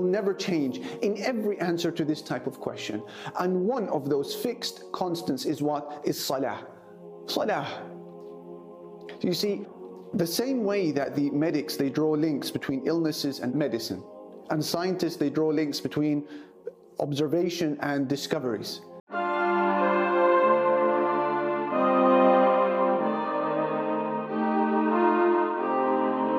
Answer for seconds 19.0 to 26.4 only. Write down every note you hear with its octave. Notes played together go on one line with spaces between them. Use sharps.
G3 D4 F4 F5
C5
D3 A3 D4 F4
D5
G3 C4 F4 D#5
D#3 A3 C4 D#4 D5
A3 D#4 G4
F4
D3 A3 C4 D#4 G4